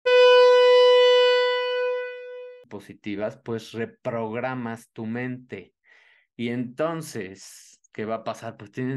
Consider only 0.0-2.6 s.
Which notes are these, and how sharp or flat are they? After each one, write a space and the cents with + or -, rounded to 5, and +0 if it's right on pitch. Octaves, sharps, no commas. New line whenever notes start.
B4 +10